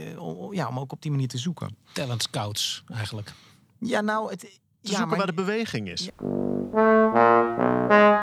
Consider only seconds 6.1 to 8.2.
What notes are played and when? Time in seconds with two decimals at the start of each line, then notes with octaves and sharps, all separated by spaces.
6.20 G1
6.75 A3
7.13 A#2
7.57 B1
7.90 G#3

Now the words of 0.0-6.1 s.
om, ja, om ook op die manier te zoeken. Talent scouts eigenlijk. Ja, nou, het. te ja, zoeken maar- waar de beweging is, Ja.